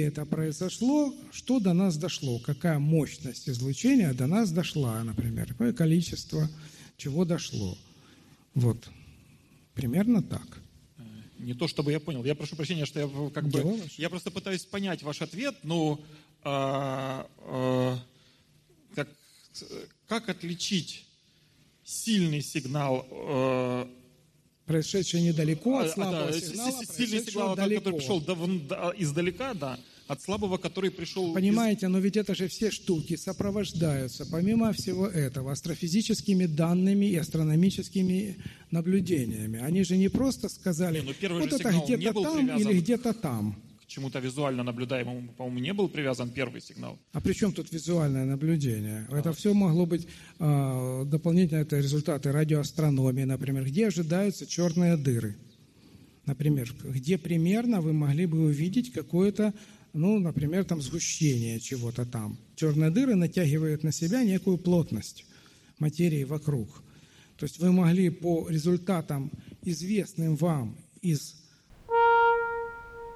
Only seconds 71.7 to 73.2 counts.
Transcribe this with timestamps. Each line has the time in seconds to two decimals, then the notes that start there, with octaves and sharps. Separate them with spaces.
71.92 A#4